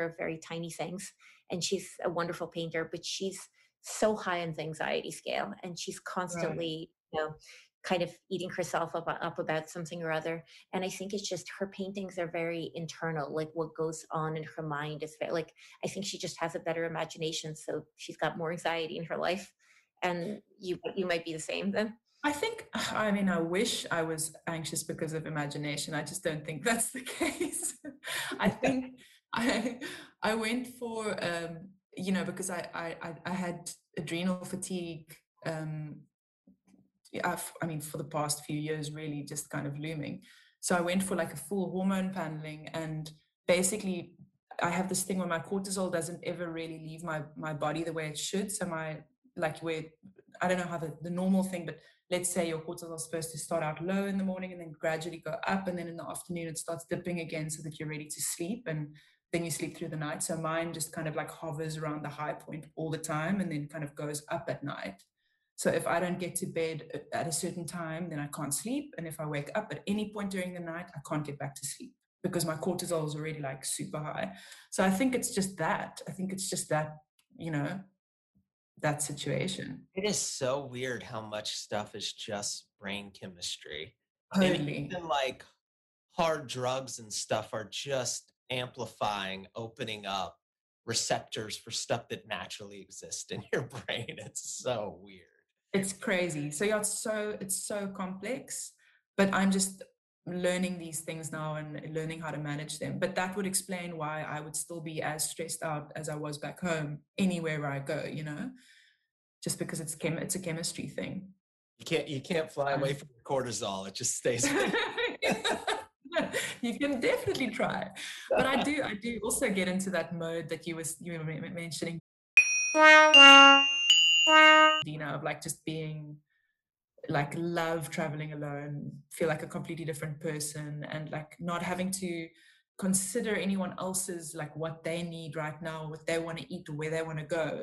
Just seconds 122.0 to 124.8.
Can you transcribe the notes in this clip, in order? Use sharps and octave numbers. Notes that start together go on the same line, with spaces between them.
D#7
D#4
C#4 F7
F#7
D#4